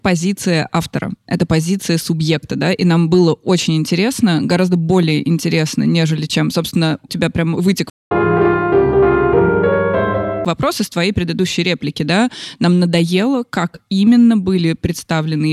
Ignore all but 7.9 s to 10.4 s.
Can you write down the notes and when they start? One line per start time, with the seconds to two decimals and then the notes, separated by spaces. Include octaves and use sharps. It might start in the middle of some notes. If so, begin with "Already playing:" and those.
8.11 G#2 E3 G3 F4 G#4
8.36 G4
8.41 F4
8.72 C#2 C3 G3 G4
8.93 G4
9.02 F4 G#4
9.32 G2 F3 G#3 G4 A#4
9.63 A#4 C#5
9.93 G#2 G3 C5 E5
10.14 C5 E5